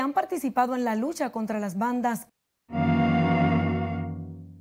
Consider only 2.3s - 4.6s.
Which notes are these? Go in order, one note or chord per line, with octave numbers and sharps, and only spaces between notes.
F#2 D#3 E3 A#3 F#4 F5